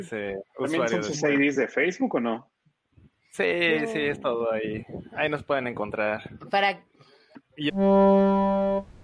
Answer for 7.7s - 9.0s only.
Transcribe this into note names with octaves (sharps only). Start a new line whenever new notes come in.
G3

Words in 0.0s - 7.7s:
ese ¿También usuario. son sus. IDs de Facebook o no? Sí, sí, es todo ahí. Ahí nos pueden encontrar. Para, Y